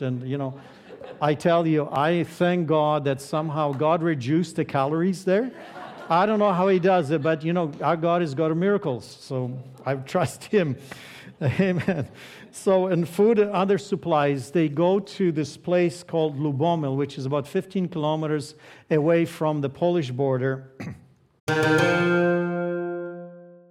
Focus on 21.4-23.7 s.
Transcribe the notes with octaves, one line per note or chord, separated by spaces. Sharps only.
D#3
D#3
F3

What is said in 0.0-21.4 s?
And, you know, I tell you, I thank God that somehow God reduced the calories there. I don't know how he does it, but, you know, our God is God of miracles. So I trust him. Amen. So, in food and other supplies, they go to this place called Lubomil, which is about 15 kilometers away from the Polish border.